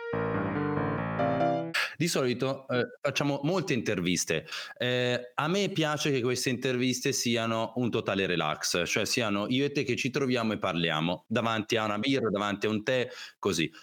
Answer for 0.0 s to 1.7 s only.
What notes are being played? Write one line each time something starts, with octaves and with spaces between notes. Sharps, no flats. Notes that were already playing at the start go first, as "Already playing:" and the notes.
Already playing: A#4
A1
G2
D3
A1
A1
C3 D5 F5
E3 D5 F5